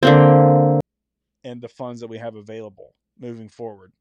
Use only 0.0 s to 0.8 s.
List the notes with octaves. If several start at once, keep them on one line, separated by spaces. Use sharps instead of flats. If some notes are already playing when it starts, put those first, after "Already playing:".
D3 A#3 C4